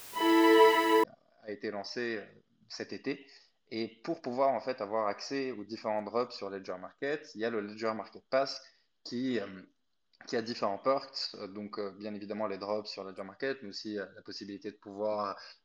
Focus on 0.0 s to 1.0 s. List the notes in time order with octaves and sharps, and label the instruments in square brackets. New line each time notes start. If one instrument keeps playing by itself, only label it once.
[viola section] E4 A4 B5